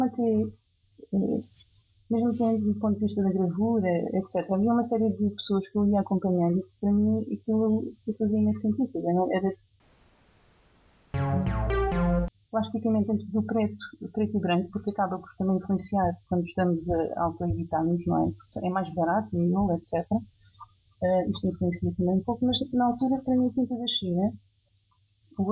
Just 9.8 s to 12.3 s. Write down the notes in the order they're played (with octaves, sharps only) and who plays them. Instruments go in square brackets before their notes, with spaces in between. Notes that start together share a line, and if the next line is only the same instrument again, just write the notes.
[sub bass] F#2 [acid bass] C#3
[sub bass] F#3
[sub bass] A#1 [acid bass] A2
[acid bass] G4
[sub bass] G#1 [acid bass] F3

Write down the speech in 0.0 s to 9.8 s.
até mesmo tendo do ponto de vista da gravura, etc. Havia uma série de pessoas que eu ia acompanhando e que para mim aquilo, aquilo fazia nesse sentido. Dizer, era